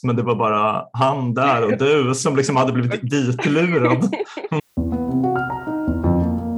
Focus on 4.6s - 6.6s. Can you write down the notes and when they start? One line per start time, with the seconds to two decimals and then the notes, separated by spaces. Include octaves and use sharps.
4.77 E2
4.92 B3
5.08 C3
5.23 F#4
5.36 F6
5.50 A#5
5.67 D#4
5.87 E2
6.04 F2
6.21 A#3
6.38 A#3